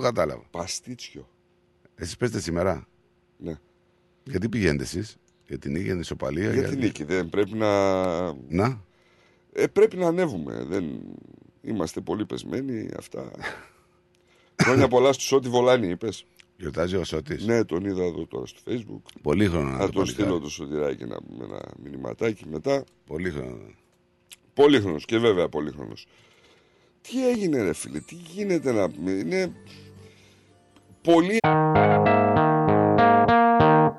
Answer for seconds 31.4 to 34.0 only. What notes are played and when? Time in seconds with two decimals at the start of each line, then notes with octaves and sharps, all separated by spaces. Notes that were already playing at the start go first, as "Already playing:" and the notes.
31.44 D#3 F#5
31.75 G#2 F5
31.83 F#5
31.91 F5
32.06 A#3 E5
32.36 D#3
32.68 G#2
32.98 A#3
33.28 A#3
33.60 D#3